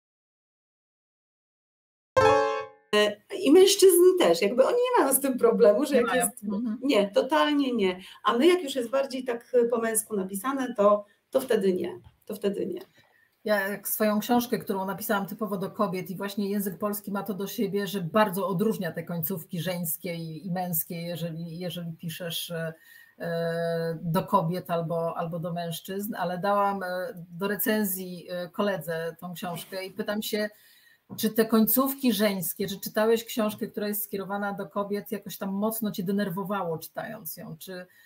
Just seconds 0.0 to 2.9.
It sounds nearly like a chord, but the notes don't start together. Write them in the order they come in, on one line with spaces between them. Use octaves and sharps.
C5 A4 G#5 C#5